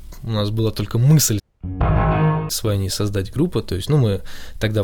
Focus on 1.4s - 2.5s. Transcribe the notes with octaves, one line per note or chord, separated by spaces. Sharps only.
F#2
G#1
G#1
D#3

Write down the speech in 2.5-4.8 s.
с Ваней создать группу, то есть, ну, мы тогда